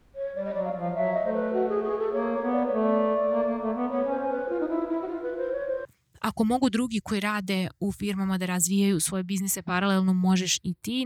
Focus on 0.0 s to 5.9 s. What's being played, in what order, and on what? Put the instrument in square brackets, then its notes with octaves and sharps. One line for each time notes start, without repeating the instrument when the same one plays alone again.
[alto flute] C#5
[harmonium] G3 [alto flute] D5
[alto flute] D#5
[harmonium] F#3 [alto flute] D5
[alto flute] F5
[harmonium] F3
[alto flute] F5
[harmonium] F#3 [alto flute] E5
[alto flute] D#5
[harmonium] A3 [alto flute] C5
[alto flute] B4
F#4
G#4
G#4
A4
[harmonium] A#3 [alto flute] C#5
[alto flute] C#5
[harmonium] B3
[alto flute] D5
C#5
[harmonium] A3
[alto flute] D5
[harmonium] A#3
A#3
A3
B3
[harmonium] B3 [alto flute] C#5
[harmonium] C#4
[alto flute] C5
[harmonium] C#4
[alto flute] B4
F4
D#4
E4
E4
F#4
F4
B4
C5
C#5
C5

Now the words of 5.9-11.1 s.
Ako mogu drugi koji rade u firmama da razvijaju svoje biznise paralelno, možeš i ti.